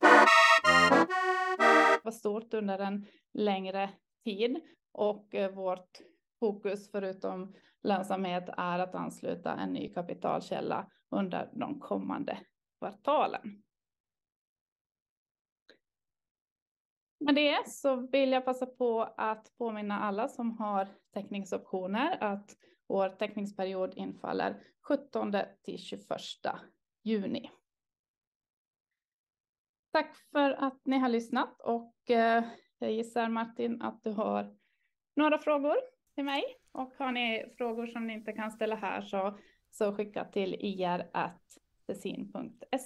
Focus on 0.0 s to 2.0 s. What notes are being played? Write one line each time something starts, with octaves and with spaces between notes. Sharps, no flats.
A3 D4 D#4 F4 F#4 B4
E5 A#5 C#6 D#6 E6
F2 D#5 C6 F6
D3 E3 G3 B3 C#4 E4
F#4
A#3 D#4 G4 E5